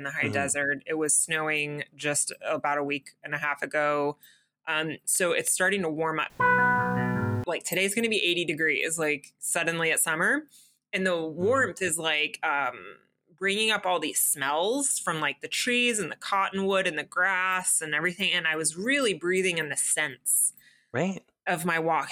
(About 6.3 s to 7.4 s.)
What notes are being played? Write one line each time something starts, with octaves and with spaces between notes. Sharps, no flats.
B1 B4
B3
B1
B2
G#2